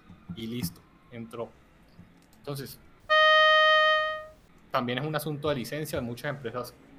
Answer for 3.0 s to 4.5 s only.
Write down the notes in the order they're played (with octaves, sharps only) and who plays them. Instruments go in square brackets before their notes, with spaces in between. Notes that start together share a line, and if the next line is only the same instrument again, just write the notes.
[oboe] D#5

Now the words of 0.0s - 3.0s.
y listo, entró. Entonces,